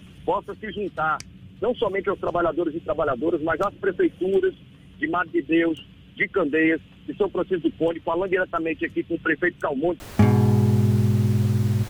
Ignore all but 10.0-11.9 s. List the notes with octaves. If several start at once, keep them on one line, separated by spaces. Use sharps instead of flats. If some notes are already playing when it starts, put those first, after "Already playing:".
G#2 B2